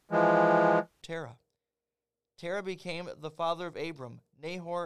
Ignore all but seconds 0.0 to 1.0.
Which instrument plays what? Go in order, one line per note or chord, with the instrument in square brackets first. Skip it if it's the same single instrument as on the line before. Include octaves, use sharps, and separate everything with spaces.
[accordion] E3 F3 G#3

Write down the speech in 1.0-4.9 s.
Terah. Terah became the father of Abram, Nahor,